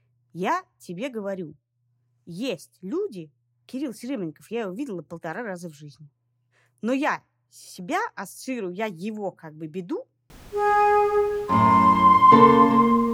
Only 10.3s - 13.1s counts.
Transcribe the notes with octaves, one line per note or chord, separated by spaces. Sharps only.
G#4
F#2 A2 C6
C#3 A#3 A4
A#3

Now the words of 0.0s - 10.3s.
Я тебе говорю, есть люди, Кирилл Серебренников, я его видела полтора раза в жизни. Но я себя ассоциирую, я его как бы беду